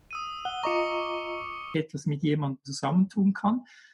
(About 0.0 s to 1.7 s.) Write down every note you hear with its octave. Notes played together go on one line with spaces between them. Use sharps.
D#6 E6 D#7
F#5 G7
F4 D#5 A#5 C#6 D6 C#7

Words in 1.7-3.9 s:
etwas mit jemandem zusammentun kann,